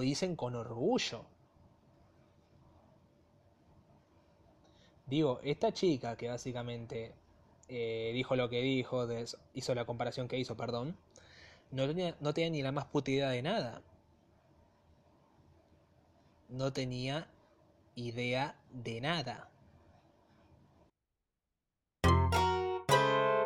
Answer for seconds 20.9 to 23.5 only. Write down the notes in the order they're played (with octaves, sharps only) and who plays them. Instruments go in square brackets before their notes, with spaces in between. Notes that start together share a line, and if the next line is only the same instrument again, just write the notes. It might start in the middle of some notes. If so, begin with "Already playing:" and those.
[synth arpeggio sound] F2 C6 [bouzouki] C3
[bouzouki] F#4 A4 A#4
[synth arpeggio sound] C#3 B5 [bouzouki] G#3 A3 C5